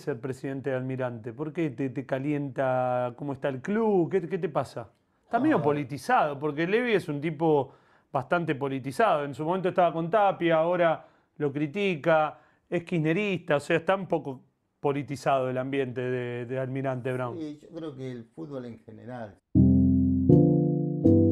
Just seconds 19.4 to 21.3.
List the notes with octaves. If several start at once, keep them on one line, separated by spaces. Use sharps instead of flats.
F2 C3 G3
D3 F3 B3 D4
G2 E3 B3 E4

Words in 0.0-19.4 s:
ser presidente de Almirante? ¿Por qué te, te calienta cómo está el club? ¿Qué, qué te pasa? Está medio politizado, porque Levi es un tipo bastante politizado. En su momento estaba con Tapia, ahora lo critica, es kirchnerista, o sea, está un poco politizado el ambiente de, de Almirante Brown. Sí, yo creo que el fútbol en general